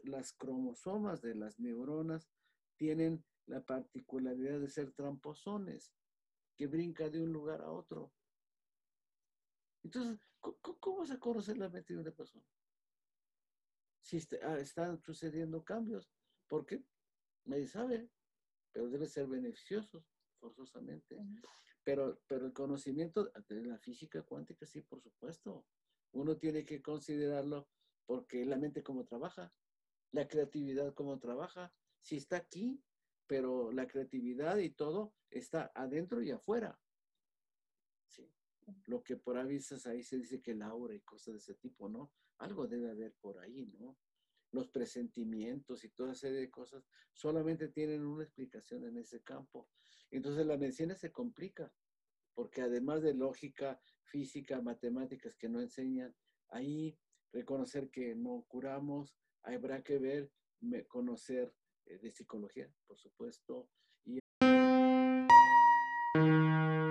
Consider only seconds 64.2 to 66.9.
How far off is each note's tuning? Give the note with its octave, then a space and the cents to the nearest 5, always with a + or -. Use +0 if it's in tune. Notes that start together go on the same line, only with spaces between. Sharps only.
C4 -25
A#5 +30
D#3 +20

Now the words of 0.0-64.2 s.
las cromosomas de las neuronas tienen la particularidad de ser tramposones, que brinca de un lugar a otro. Entonces, ¿cómo, vas a conocer la mente de una persona? Si ah, están sucediendo cambios. ¿Por qué? Nadie sabe, pero debe ser beneficioso forzosamente. Pero, pero el conocimiento de la física cuántica, sí, por supuesto. Uno tiene que considerarlo porque la mente cómo trabaja, la creatividad cómo trabaja, si está aquí, pero la creatividad y todo está adentro y afuera. Sí. Lo que por avisas ahí se dice que el aura y cosas de ese tipo, ¿no? Algo debe haber por ahí, ¿no? Los presentimientos y toda serie de cosas solamente tienen una explicación en ese campo. Entonces la medicina se complica, porque además de lógica, física, matemáticas que no enseñan, ahí reconocer que no curamos, habrá que ver, conocer eh, de psicología, por supuesto, y